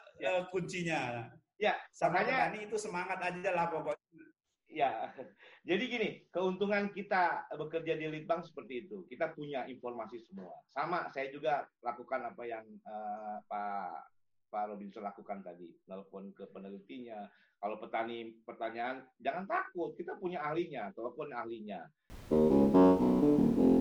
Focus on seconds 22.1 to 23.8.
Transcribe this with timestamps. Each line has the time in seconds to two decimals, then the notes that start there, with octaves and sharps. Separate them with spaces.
22.31 D#2
22.50 C#2
22.73 F#2
22.99 B1
23.22 D3
23.37 D#1
23.56 F1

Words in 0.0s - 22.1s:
ya. uh, kuncinya. Ya, sama ini itu semangat aja lah pokoknya ya, jadi gini, keuntungan kita bekerja di Litbang seperti itu. Kita punya informasi semua. Sama, saya juga lakukan apa yang uh, Pak Pak Robinson lakukan tadi, telepon ke penelitinya. Kalau petani pertanyaan, jangan takut, kita punya ahlinya, telepon ahlinya,